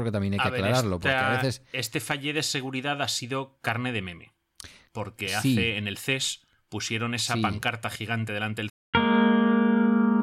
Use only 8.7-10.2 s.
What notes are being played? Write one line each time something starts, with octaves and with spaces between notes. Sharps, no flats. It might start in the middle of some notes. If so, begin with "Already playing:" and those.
G#3 A#3 A#4